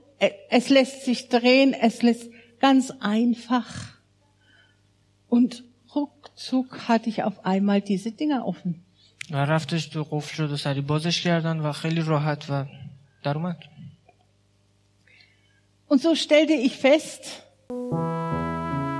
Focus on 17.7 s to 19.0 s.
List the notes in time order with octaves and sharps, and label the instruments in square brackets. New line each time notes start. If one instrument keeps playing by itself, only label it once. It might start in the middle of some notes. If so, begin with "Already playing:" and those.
Already playing: [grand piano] B3
[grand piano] E3 [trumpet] E4
[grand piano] E2
C#3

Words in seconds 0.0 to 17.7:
e- es lässt sich drehen, es lässt ganz einfach. Und ruckzuck hatte ich auf einmal diese Dinger offen. و رفتش تو قفل شد و سری بازش کردن و خیلی راحت و در اومد Und so stellte ich fest,